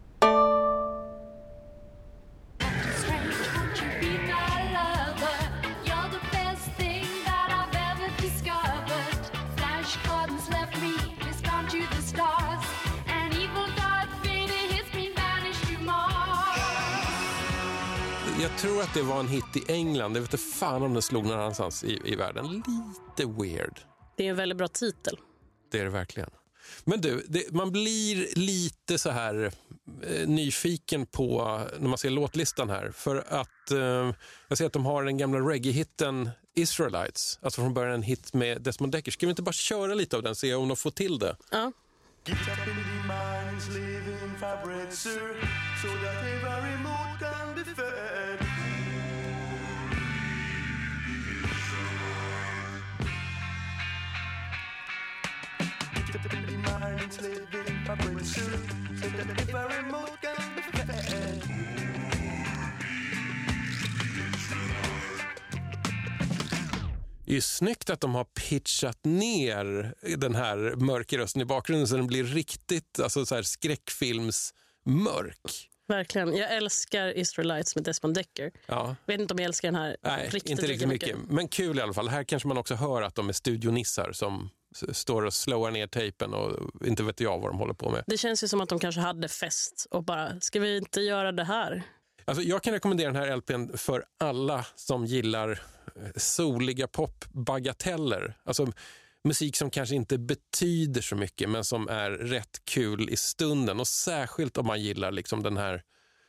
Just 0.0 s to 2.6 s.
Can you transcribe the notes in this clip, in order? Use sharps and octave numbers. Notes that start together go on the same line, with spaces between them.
A3 D5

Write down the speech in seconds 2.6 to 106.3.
Jag tror att det var en hit i England. Jag vet inte fan om den slog någon annanstans i, i världen. Lite weird. Det är en väldigt bra titel. Det är det verkligen. Men du, det, man blir lite så här eh, nyfiken på när man ser låtlistan här. För att eh, jag ser att de har den gamla reggae-hitten Israelites. Alltså från början en hit med Desmond Decker. Ska vi inte bara köra lite av den se om de får till det? Ja. Living vibration. So that if a remote can be fed. Det är ju snyggt att de har pitchat ner den här mörka rösten i bakgrunden så den blir riktigt alltså så här skräckfilmsmörk. Verkligen. Jag älskar Israelites med Desmond Decker. Ja. Vet inte om jag älskar den här Nej, riktigt, inte riktigt lika mycket. Men kul i alla fall. Här kanske man också hör att de är studionissar som står och slowar ner tejpen och inte vet jag vad de håller på med. Det känns ju som att de kanske hade fest och bara, ska vi inte göra det här? Alltså, jag kan rekommendera den här LPn för alla som gillar eh, soliga popbagateller. Alltså musik som kanske inte betyder så mycket men som är rätt kul i stunden. Och särskilt om man gillar liksom den här,